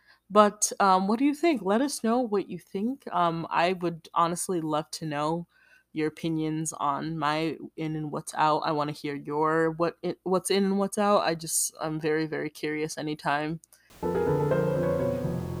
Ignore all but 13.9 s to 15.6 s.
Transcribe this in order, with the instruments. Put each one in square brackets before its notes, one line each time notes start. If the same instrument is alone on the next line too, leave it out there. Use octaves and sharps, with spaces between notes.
[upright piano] F2 A4 B4
G#4 A#4
D3 A4 B4
A4 B4
F3 A#4 C5
B4 C#5
F2
B4 C#5
B2 B4 C#5
F1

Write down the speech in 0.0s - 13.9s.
But um, what do you think? Let us know what you think. Um, I would honestly love to know your opinions on my in and what's out. I want to hear your what in, what's in and what's out. I just I'm very very curious anytime